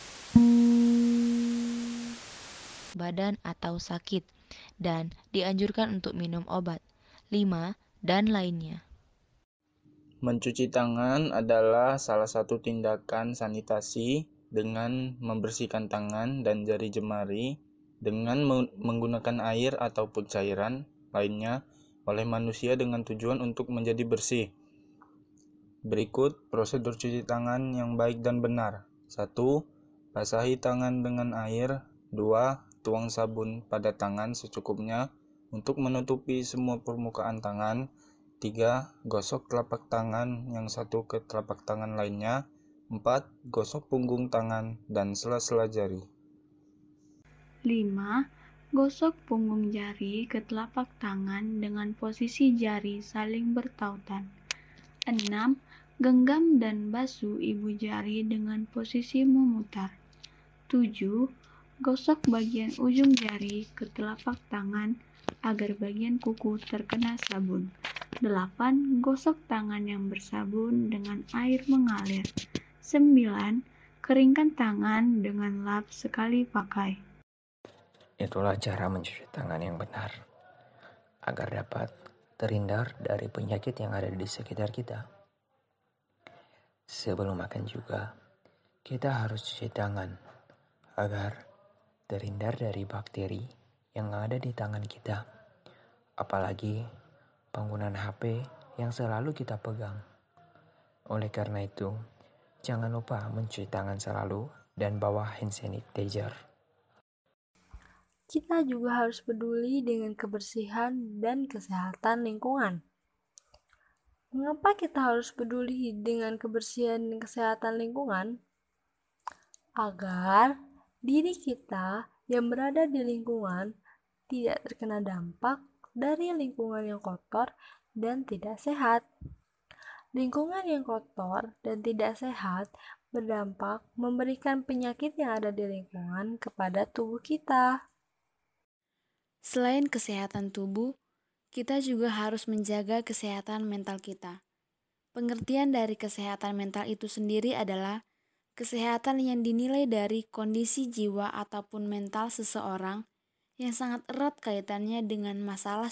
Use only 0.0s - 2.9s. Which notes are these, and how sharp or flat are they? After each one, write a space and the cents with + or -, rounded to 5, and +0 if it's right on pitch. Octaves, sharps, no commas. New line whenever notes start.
A#3 +25